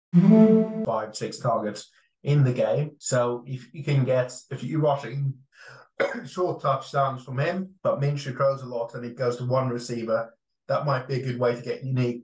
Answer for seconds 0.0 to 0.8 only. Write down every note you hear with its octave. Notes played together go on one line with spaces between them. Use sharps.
F3
G3
A3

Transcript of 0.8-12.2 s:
five, six targets in the game. So if you can get, if you're rushing short touchdowns from him, but Minshew throws a lot and it goes to one receiver, that might be a good way to get unique.